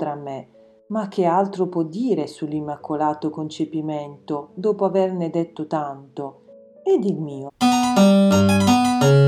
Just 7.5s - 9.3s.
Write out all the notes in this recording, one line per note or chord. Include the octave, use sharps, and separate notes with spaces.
B3 B5
A#5
B5
G3 A#5
G2 A#5
G#5
B5
B3 A#5
B5
C#3 A#5